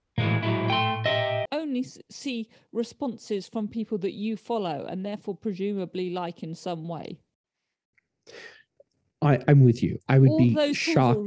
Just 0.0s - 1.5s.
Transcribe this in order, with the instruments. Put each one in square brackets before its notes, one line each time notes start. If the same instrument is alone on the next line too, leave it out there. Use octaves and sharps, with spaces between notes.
[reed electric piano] A2 [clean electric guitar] E3 G#3 A#3
[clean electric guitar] F#3 G#3 E4
[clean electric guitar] A3 [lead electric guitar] G5 C6
[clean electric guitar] G4 E5 [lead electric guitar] D#5